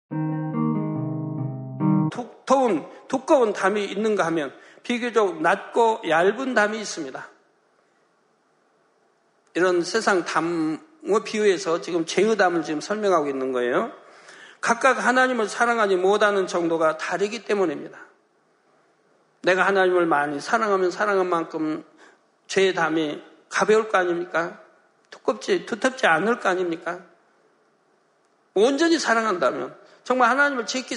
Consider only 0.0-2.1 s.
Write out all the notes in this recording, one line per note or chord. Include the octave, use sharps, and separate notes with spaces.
D#3 C4
C4
D#3 A#3
G#3
C3
C3
D#3 G3